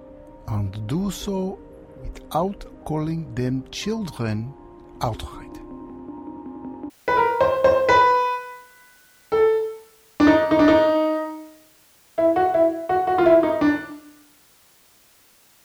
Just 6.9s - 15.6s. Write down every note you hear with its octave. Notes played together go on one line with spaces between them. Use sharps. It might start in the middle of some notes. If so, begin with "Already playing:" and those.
B4
A#4
C5
C5
B4
A4
D4
D#4
D#4
D4
D#4
E4
F#4
E4
F#4
F#4
F4
E4
D#4
D4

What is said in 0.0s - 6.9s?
and do so without calling them children outright.